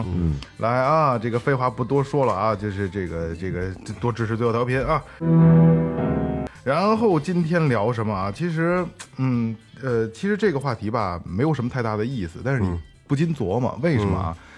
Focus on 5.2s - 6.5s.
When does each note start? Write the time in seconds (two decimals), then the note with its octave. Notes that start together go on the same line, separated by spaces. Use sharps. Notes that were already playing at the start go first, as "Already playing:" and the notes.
Already playing: E2 B2 E3 G3
5.38 E2 B2 G3
5.97 D2 C3 D#3 G#3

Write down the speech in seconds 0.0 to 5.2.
嗯，来啊，这个废话不多说了啊，就是这个这个多支持最后调频啊。